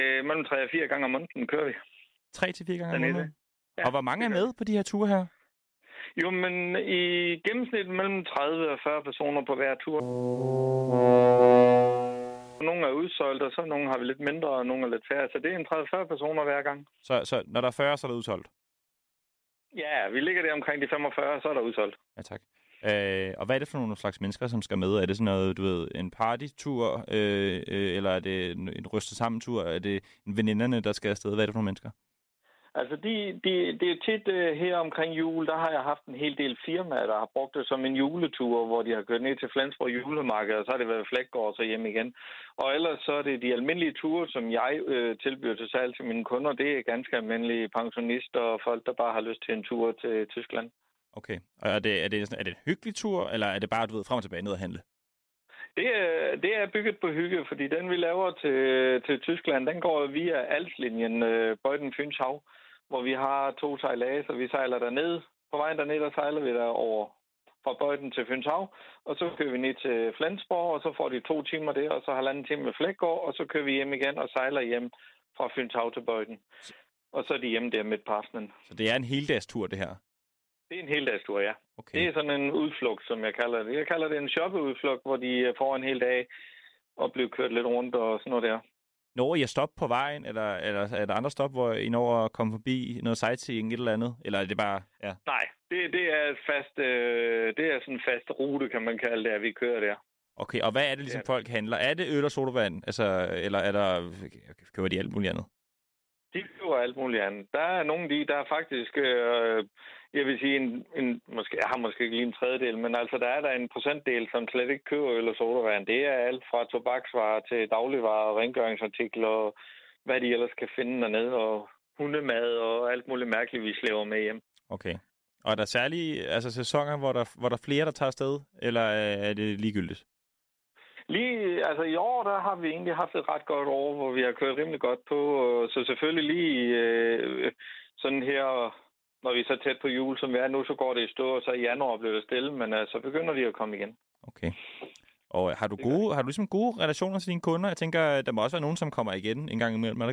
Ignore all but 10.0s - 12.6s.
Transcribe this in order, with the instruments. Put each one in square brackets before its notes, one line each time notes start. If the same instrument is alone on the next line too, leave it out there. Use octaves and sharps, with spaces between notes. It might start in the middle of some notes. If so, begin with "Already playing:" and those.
Already playing: [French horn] B2
C3
B2
B2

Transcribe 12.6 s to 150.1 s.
Nogle er udsolgt, og så nogle har vi lidt mindre, og nogle er lidt færre. Så det er en 30-40 personer hver gang. Så, så når der er 40, så er der udsolgt? Ja, vi ligger der omkring de 45, så er der udsolgt. Ja, tak. Øh, og hvad er det for nogle slags mennesker, som skal med? Er det sådan noget, du ved, en partytur, øh, øh, eller er det en, en rystet sammen tur? Er det veninderne, der skal afsted? Hvad er det for nogle mennesker? Altså, de, de, det er tit uh, her omkring jul, der har jeg haft en hel del firmaer, der har brugt det som en juletur, hvor de har kørt ned til Flensborg julemarked, og så har det været Flækgaard og så hjem igen. Og ellers så er det de almindelige ture, som jeg øh, tilbyder til salg til mine kunder. Det er ganske almindelige pensionister og folk, der bare har lyst til en tur til Tyskland. Okay. Og er det, er, det, sådan- er det en hyggelig tur, eller er det bare, du ved, frem og tilbage ned og handle? Det er, det er bygget på hygge, fordi den vi laver til, til Tyskland, den går via Alslinjen, øh, Bøjden Fyns Hav, hvor vi har to sejladser. Vi sejler derned. På vejen derned, der sejler vi der over fra Bøjden til Fyns Hav, og så kører vi ned til Flensborg, og så får de to timer der, og så halvanden time med Flækgaard, og så kører vi hjem igen og sejler hjem fra Fyns Hav til Bøjden. Og så er de hjemme der midt på aftenen. Så det er en heldagstur, det her? Det er en heldagstur, ja. Okay. Det er sådan en udflugt, som jeg kalder det. Jeg kalder det en shoppeudflugt, hvor de øh, får en hel dag og bliver kørt lidt rundt og sådan noget der. Når I at stoppe på vejen, eller, eller er der andre stop, hvor I når at komme forbi noget sightseeing, et eller andet? Eller er det bare... Ja. Nej, det, det er fast, øh, det er sådan en fast rute, kan man kalde det, at vi kører der. Okay, og hvad er det ligesom folk handler? Er det øl og sodavand? Altså, eller er der... Køber de alt muligt andet? De køber alt muligt andet. Der er nogle af de, der er faktisk, øh, jeg vil sige, en, en, måske, jeg har måske ikke lige en tredjedel, men altså der er der en procentdel, som slet ikke køber øl og sodavand. Det er alt fra tobaksvarer til dagligvarer, rengøringsartikler og hvad de ellers kan finde dernede, og hundemad og alt muligt mærkeligt, vi slæver med hjem. Okay. Og er der særlige altså, sæsoner, hvor der, hvor der er flere, der tager afsted? Eller er det ligegyldigt? Lige, altså i år, der har vi egentlig haft et ret godt år, hvor vi har kørt rimelig godt på. Så selvfølgelig lige øh, sådan her, når vi er så tæt på jul, som vi er nu, så går det i stå, og så i januar bliver det stille, men øh, så begynder de at komme igen. Okay. Og har du, gode, har du ligesom gode relationer til dine kunder? Jeg tænker, der må også være nogen, som kommer igen en gang imellem, er det